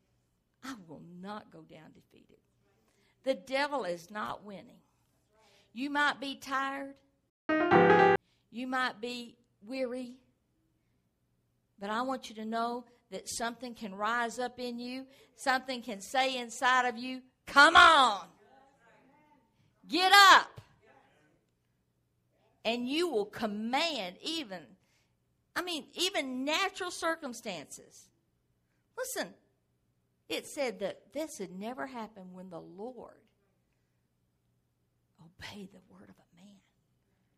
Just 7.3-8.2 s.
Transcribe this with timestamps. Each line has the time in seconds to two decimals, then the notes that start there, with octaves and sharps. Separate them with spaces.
7.49 D#4
7.60 F4
7.71 G#2 F3 B3 G4
7.90 G#4
7.99 G4